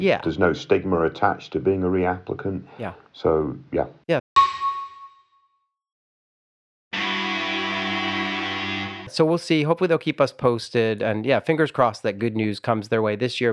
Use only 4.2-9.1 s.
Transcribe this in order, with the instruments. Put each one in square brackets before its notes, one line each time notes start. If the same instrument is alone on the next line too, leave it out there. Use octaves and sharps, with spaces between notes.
[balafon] C#6
[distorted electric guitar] G2 [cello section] E4 F#4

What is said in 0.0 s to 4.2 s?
Yeah. There's no stigma attached to being a reapplicant. Yeah. So yeah. Yeah.